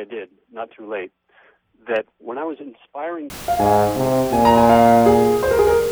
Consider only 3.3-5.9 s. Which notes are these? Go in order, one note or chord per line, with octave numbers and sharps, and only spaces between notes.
F5
G#2 G#5
C3
A#2 G#5
A#5
G#5
F5
G#4
C5
A#4
G#4
A#4